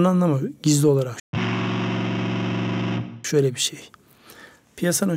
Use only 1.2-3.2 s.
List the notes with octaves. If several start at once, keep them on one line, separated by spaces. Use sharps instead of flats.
A#2 F#3